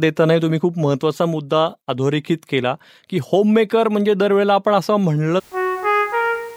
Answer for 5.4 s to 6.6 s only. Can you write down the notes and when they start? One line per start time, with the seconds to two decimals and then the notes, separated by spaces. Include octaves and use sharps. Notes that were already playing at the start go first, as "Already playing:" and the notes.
5.54 F#4
5.84 G#4
6.13 A#4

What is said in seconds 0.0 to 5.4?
देताना तुम्ही खूप महत्त्वाचा मुद्दा अधोरेखित केला की होममेकर म्हणजे दरवेळेला आपण असं म्हणलं